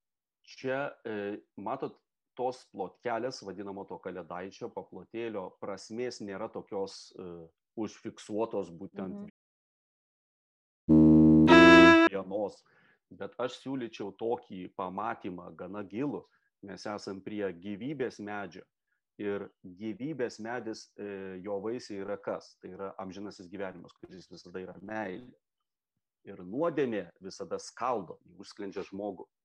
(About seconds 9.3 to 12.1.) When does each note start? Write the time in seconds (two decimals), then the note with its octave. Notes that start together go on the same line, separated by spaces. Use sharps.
10.89 D#2
11.48 F2 E4